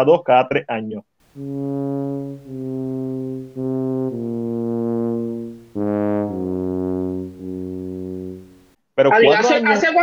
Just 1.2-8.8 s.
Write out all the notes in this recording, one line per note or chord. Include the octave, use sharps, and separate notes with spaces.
C#3
C3
C3
A#2
G#2
F#2
F#2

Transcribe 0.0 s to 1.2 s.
dos, cada tres años.